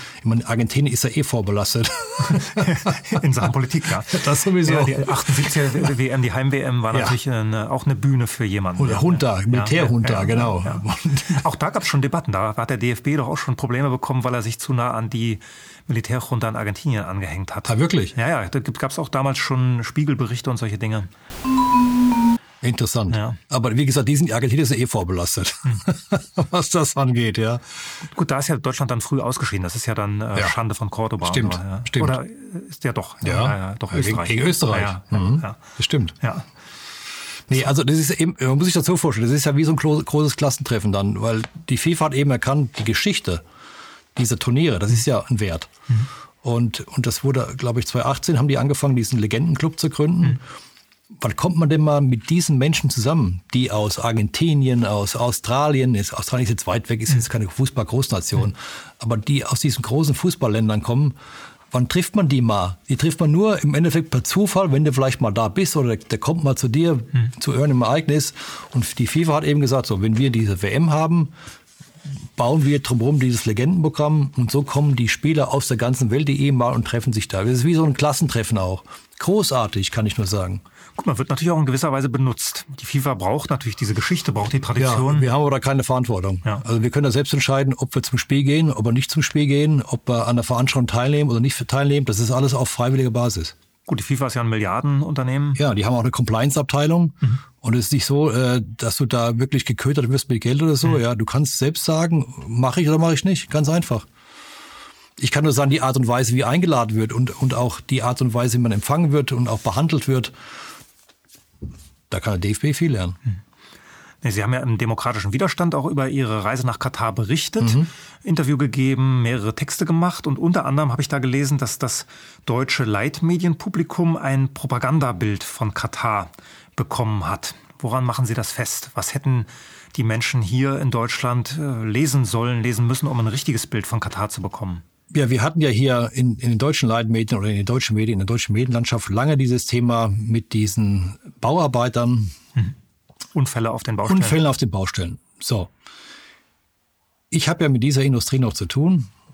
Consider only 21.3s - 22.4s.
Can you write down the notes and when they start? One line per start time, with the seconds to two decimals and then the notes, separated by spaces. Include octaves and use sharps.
21.45 C4
21.57 B5
21.73 B3
22.12 A#3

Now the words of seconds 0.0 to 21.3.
Ich meine, Argentinien ist ja eh vorbelastet. in Sachen Politik, ja. Das sowieso. Ja, die 78er WM, die Heim-WM, war ja. natürlich eine, auch eine Bühne für jemanden. Oder Hunter, Militärhunter, ja, genau. Auch da gab es schon Debatten. Da hat der DFB doch auch schon Probleme bekommen, weil er sich zu nah an die Militärjunta in Argentinien angehängt hat. Ah, wirklich? Ja, ja, da gab es auch damals schon Spiegelberichte und solche Dinge.